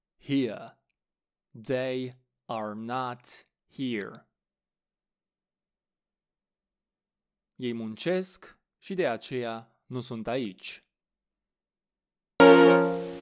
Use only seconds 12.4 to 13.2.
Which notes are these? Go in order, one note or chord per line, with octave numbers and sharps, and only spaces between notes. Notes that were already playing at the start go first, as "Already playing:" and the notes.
Already playing: F3 C#4 A#4